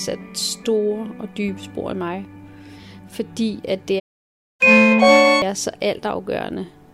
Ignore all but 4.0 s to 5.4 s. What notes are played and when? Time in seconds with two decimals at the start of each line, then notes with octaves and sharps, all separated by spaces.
4.62 A3 C5 D#7
5.02 D4 C#5 F#5 C#6